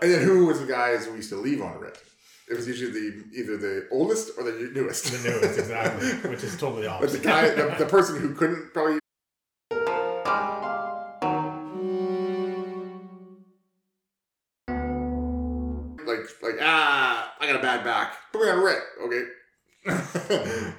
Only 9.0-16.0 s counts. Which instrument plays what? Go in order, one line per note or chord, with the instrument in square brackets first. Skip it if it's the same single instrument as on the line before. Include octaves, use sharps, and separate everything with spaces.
[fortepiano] A#4
[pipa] F3
[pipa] G3 G#3 [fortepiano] D6 F6
[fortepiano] F5 C6
[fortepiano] D#3 [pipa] F#3
[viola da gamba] F#3 G3 F#4
[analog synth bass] D2 [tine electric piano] B3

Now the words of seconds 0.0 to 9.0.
And then who was the guys we used to leave on a RIT? It was usually the either the oldest or the newest. The newest, exactly, which is totally But the guy, the, the person who couldn't probably